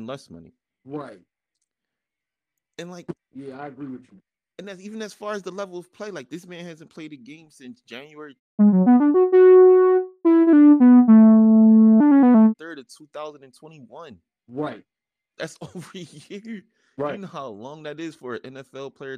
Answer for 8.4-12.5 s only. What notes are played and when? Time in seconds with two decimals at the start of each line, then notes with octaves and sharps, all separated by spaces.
8.59 G#3
8.73 F#3
8.86 B3
9.00 D4
9.14 F#4
9.32 F#4
10.25 E4
10.47 E4
10.53 D4
10.80 B3
11.08 A3
12.00 D4
12.11 C#4
12.23 B3
12.34 A3